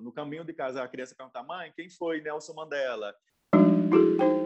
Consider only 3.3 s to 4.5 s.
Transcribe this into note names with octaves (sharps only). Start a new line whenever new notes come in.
F3 G3 G#3 D4 D#4 F#4
E4 F#4 G#4 A4
D#4 C5 G5